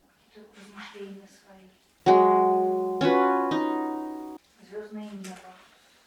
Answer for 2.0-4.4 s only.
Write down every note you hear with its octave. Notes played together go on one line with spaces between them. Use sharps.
F#3 G#3
C#4 F4 F#4 B4
D#4